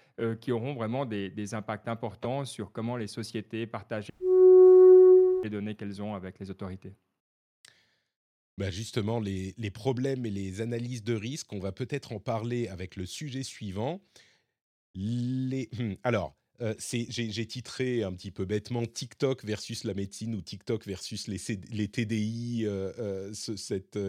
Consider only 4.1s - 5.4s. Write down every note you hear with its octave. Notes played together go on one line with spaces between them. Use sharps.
F#4